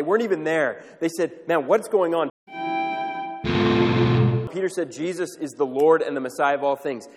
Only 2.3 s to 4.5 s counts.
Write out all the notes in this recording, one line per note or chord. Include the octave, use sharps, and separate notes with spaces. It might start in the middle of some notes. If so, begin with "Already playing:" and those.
E4 G5
G#2 B2 F4 A4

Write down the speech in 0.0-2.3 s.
weren't even there. They said, Man, what's going on?